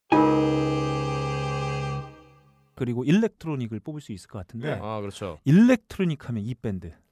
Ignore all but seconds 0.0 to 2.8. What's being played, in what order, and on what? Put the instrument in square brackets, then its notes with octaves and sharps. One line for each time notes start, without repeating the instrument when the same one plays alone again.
[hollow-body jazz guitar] C#2 G#5 [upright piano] D#4 [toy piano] F4 A#4 [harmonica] G4 G#4 C5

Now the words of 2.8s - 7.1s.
그리고 일렉트로닉을 뽑을 수 있을 것 같은데 네. 아 그렇죠. 일렉트로닉 하면 이 밴드